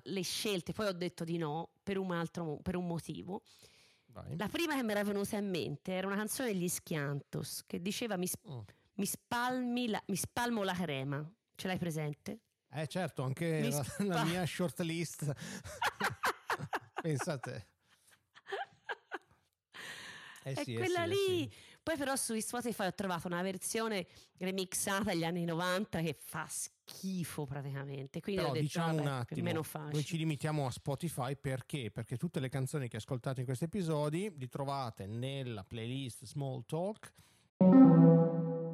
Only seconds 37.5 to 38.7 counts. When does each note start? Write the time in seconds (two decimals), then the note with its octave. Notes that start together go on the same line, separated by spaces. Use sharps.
37.61 F#3
37.72 C4
37.84 E3